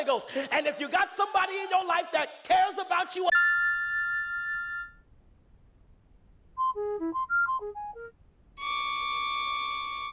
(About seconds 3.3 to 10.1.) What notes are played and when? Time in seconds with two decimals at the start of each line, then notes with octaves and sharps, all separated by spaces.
3.32 F6 A6
6.57 C6
6.75 G#4
6.99 E4
7.13 C6
7.29 F6
7.47 C6
7.60 G#4
7.74 G#5
7.94 A#4
8.60 C#6 D6